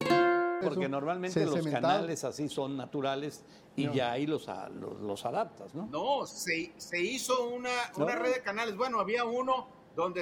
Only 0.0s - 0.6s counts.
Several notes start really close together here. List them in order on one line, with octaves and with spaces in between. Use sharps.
C#5 C5 F4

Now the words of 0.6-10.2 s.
porque normalmente los canales así son naturales y ya ahí los, los, adaptas, ¿no? No, se, se hizo una, una red de canales. Bueno, había uno donde